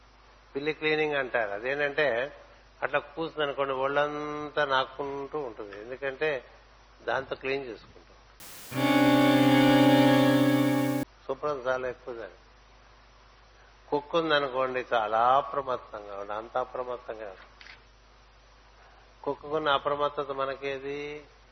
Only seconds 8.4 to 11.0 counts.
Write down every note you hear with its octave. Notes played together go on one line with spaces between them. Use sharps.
C3 C#4 D4